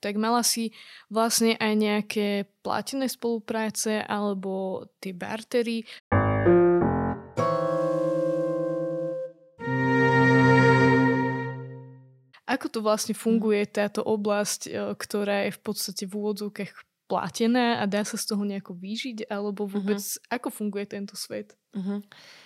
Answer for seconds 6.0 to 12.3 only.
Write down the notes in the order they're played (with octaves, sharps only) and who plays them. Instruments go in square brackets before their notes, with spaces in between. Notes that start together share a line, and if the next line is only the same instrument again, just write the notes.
[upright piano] G#1
F3
F1
[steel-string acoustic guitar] D#3 E3 C#5 [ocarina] C5
[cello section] C3 A#4